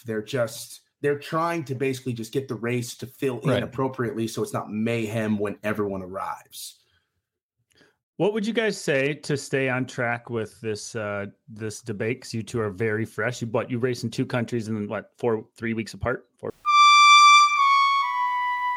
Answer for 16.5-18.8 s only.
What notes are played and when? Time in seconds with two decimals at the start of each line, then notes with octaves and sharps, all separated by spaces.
16.67 D6
17.58 C#6
18.04 B5